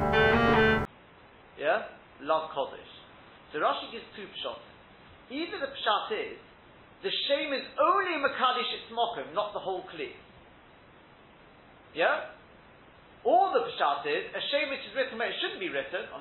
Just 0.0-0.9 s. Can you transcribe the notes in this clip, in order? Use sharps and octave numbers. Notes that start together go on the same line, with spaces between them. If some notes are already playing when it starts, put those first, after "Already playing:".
Already playing: E1 D2 D3 G3
A3
E1
A#3
D3
A3